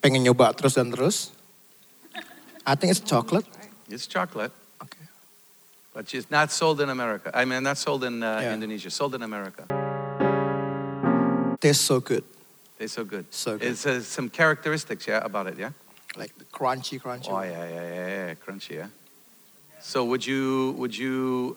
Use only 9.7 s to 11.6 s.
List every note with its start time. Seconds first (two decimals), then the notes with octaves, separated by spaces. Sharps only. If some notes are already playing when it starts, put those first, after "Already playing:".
Already playing: C#3 G3 C#4
10.20 C#3 G3 C#4
11.03 C3 F3 A#3 C#4